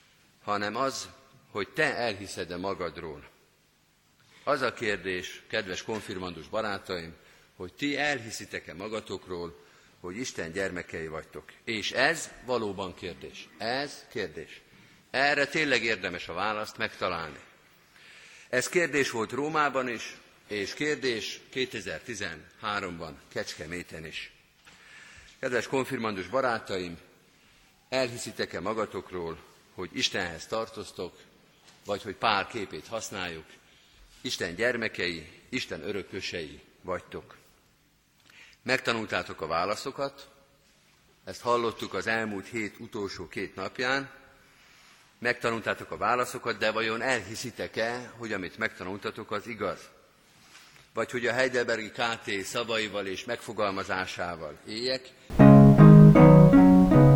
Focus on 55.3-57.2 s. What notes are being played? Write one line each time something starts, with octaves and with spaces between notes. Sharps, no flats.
C#3 G#3 C#4 D#5
D#3 G#3 D#4
D#3 F#3 B3 D#4 C#5
F#3 C#4
C#3 B3 D#4